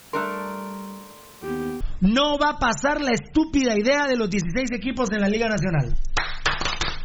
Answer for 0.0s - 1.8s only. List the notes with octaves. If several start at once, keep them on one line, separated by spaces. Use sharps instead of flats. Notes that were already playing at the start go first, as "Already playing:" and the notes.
G3 A3 D4 A#4 C6
D#2 B3 G4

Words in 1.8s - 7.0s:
no va a pasar la estúpida idea de los 16 equipos en la Liga Nacional.